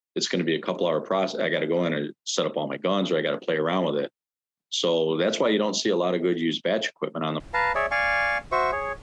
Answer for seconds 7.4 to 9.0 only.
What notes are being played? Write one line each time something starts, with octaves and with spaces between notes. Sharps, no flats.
B4 F5 A5 A#5
G#4 C#5 D5 E5
D5 F5 G#5 C#6
F#4 C5 E5 C#6
G#4 C#5